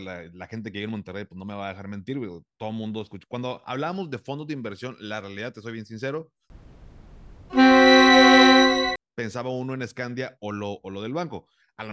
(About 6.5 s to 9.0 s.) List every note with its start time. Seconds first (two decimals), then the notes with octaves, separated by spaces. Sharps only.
7.56 C4 F#4 C5 B6